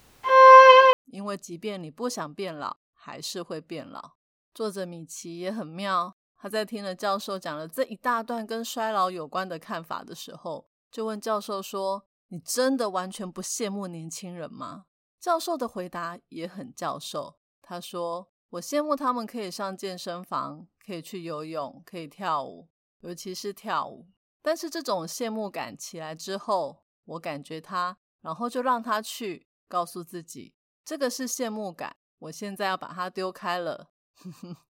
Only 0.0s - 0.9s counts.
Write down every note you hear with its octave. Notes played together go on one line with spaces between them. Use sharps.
C5